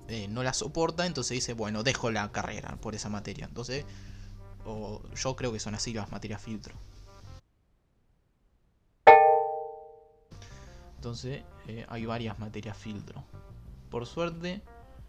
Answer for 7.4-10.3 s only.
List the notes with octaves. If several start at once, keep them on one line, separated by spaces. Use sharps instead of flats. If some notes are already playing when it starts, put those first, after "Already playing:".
A4 A#4 D#5 G5 A5